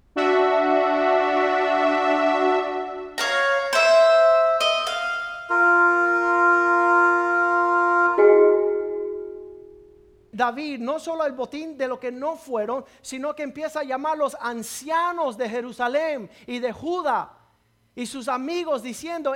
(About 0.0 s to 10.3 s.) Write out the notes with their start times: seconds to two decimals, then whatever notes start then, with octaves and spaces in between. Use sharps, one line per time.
0.16 D4 F#4 E5
3.18 C#5 F5 A#5
3.73 C5 E5
4.61 D#5
4.87 F5
5.50 F4 A#4
8.18 E4 F#4 G#4 D#5 G5 G#5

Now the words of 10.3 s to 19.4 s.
David no solo el botín de lo que no fueron, sino que empieza a llamar a los ancianos de Jerusalén y de Judá y sus amigos diciendo,